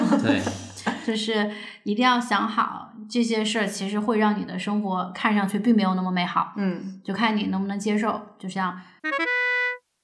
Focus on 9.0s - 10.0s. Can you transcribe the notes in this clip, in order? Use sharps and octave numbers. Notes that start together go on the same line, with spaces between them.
D#4
C#5
E4
B4